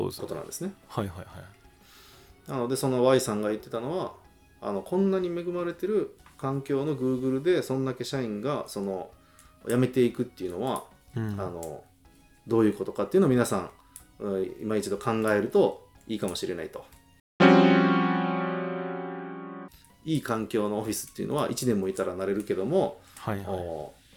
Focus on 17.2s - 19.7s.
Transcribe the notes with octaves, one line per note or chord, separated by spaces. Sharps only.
F3 G3 C4 C#4 F#4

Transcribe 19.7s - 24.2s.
いい環境のオフィスっていうのは1年もいたらなれるけども、はいはいお